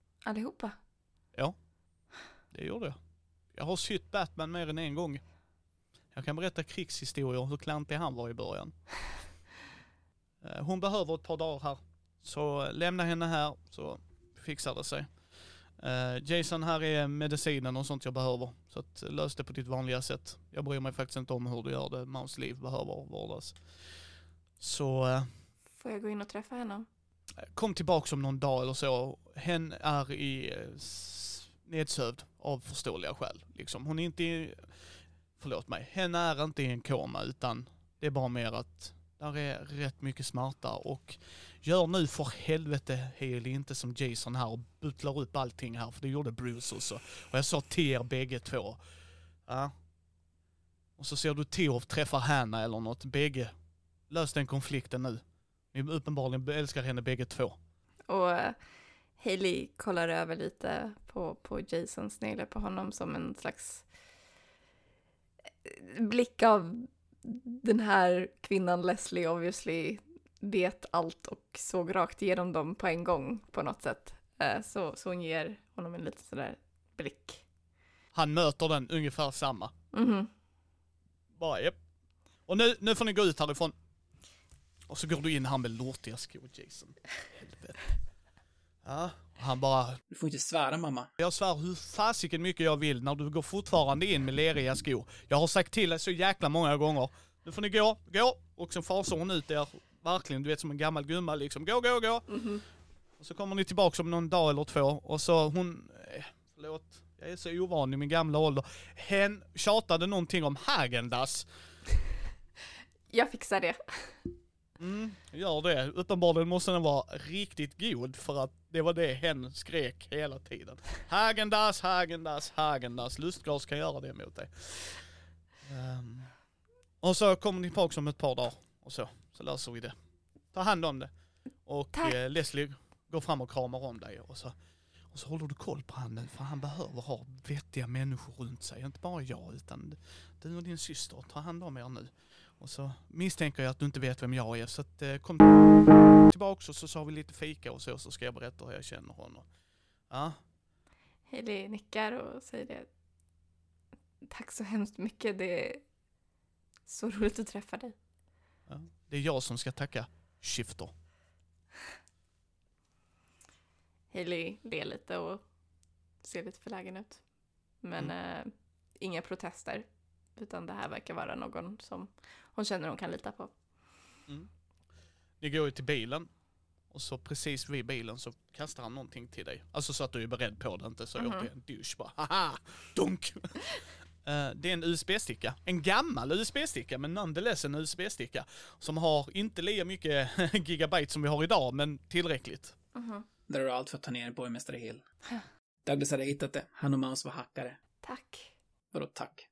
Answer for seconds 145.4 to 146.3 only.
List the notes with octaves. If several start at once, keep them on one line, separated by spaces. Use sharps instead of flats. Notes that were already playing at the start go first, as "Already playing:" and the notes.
Already playing: D#3 G#3
D#3 G#3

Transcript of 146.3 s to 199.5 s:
tillbaks och så sa vi lite fika och så så ska jag berätta hur jag känner honom. Ja, Hailey nickar och säger det. Tack så hemskt mycket. Det är så roligt att träffa dig. ja. Det är jag som ska tacka Shifter. Hailey ler lite och ser lite förlägen ut. Men eh, inga protester. Utan det här verkar vara någon som hon känner hon kan lita på. Ni går ju till bilen och så precis vid bilen så kastar han någonting till dig. Alltså så att du är beredd på det, inte så jag är en douche bara haha, dunk! Eh, det är en USB-sticka. En gammal USB-sticka men nonetheless en USB-sticka. Som har inte lika mycket gigabyte som vi har idag men tillräckligt. Där har du allt för att ta ner borgmästare Hill. Douglas hade hittat det. Han och Mouse var hackare. Tack. Vadå tack?